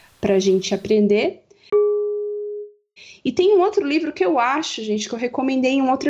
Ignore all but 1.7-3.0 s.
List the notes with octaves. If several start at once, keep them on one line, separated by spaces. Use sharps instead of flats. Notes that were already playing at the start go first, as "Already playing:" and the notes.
G#4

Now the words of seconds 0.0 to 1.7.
a gente aprender.